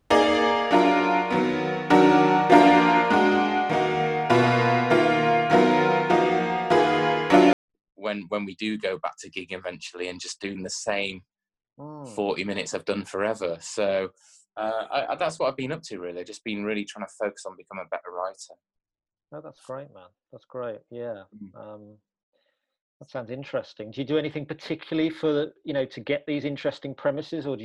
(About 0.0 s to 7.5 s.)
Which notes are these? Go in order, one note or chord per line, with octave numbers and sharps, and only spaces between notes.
A#3 D#4 G#4 D5
F#3 D4 F4 A#4
D#3 F#3 B3
D#3 F#3 D4 F#4 A#4
F3 A#3 D4 F4 A#4
G#3 D4 F#4
D#3 A#3 D#4 F#4
B2 A#3 F4 B4
D#3 A#3 F4
D#3 F#3 B3 F4 A#4
F3 A#3 D#4 F#4
D#3 A#3 F4 G#4 B4
F#3 D4 F4